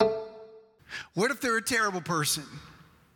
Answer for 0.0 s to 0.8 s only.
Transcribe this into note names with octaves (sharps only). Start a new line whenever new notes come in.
A3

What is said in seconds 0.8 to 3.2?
What if they're a terrible person?